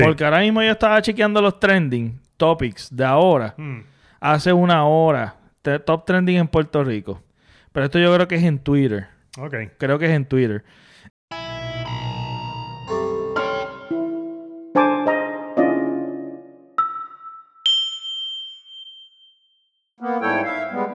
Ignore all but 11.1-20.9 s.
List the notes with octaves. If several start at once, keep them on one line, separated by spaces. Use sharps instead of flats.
B1 A#2 D#3 E4 G#5
A#5 B5
C2 F#2 D#3 G3 A3 C4
C#5 D5 G5 C6 F6
E4
D4 C5 G#5 A5 D6
C5 D#5 A#5
C#4 D4 E4 F4 D5 D#5
E6
G7
A#3 B3
G#2 G3 E4 A4 C#5 G5
E5 F5
G3 G#3 B3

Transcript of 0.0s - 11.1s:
Porque ahora mismo yo estaba chequeando los trending topics de ahora. Mm. Hace una hora. Top trending en Puerto Rico. Pero esto yo creo que es en Twitter. Ok. Creo que es en Twitter.